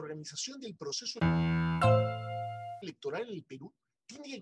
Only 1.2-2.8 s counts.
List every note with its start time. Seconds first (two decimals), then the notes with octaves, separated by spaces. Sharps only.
1.21 E2
1.81 A2 C5 F5 E6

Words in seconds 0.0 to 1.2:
organización del proceso